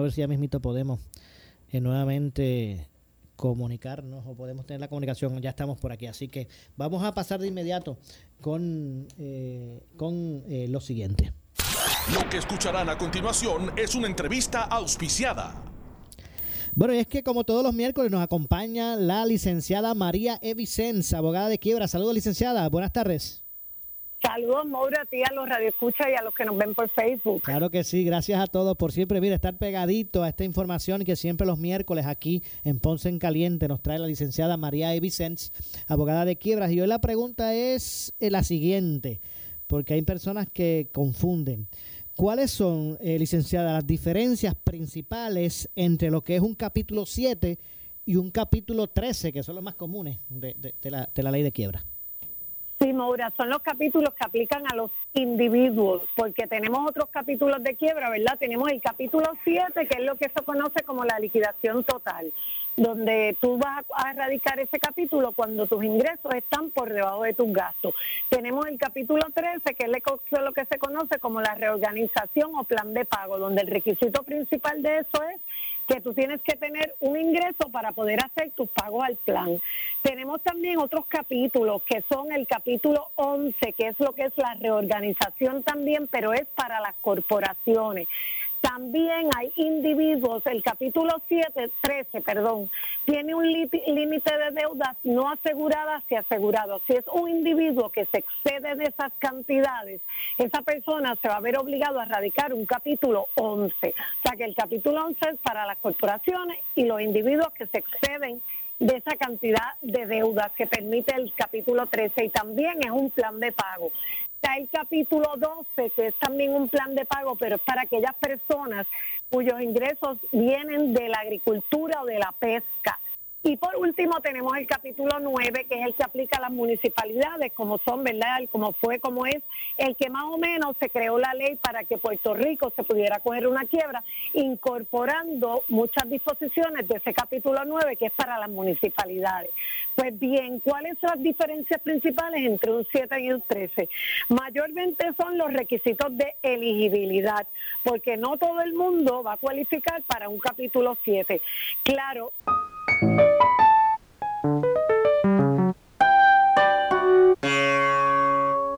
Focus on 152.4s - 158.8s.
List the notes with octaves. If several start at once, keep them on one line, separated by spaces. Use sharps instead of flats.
D#6
C#7
A1
D5
B5
A5
G#5
D3
B4
D#5
A4
D5
G3
C#3
F#3
G5
D5
F#4
C#3